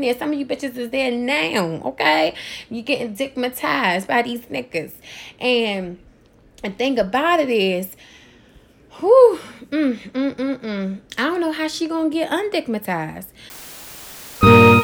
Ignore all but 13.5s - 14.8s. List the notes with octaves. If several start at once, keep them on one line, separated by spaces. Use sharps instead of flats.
G2 A#2 A#4 D#6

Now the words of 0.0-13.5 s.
there. Some of you bitches is there now, okay? You getting dickmatized by these niggas. And the thing about it is, whew, mm, mm, mm, mm. I don't know how she gonna get undigmatized.